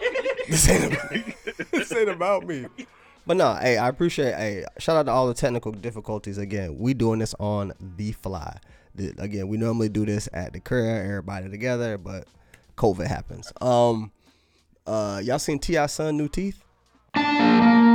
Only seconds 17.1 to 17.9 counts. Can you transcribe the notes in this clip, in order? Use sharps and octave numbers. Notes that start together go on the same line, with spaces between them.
D4 A5
A#3
A#3